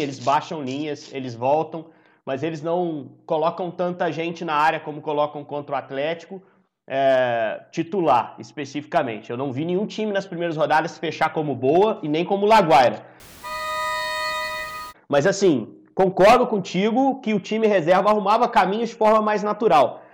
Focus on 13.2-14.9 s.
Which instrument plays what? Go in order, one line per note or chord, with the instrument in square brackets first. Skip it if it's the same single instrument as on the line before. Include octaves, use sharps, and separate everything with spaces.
[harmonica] D#5 B5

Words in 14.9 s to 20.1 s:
Mas assim, concordo contigo que o time reserva arrumava caminhos de forma mais natural.